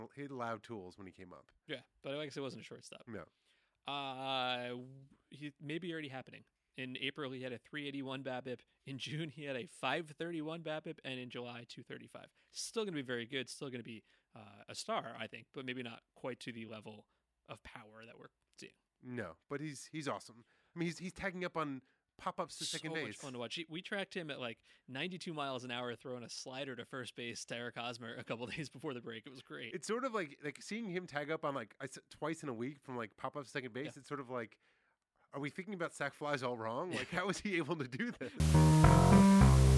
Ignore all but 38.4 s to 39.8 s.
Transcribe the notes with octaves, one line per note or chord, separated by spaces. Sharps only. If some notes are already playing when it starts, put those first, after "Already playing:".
Already playing: D#2
D#3
F1
G3
C2